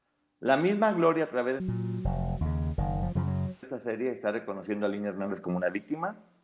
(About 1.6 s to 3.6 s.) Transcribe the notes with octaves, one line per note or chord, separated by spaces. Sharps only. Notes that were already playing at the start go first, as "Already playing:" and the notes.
Already playing: F#3
A#2
F1
D#2 C#3
F#1 D#3
F3
F#2 C#3 F3
F#3